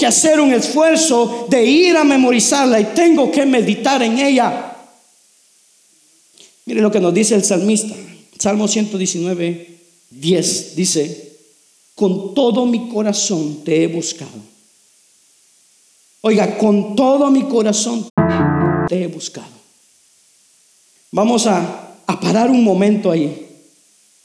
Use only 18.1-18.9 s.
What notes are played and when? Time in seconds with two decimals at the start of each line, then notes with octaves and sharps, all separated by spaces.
18.18 F2 E4
18.40 D3
18.61 F3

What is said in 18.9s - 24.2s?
te he buscado. Vamos a, a parar un momento ahí.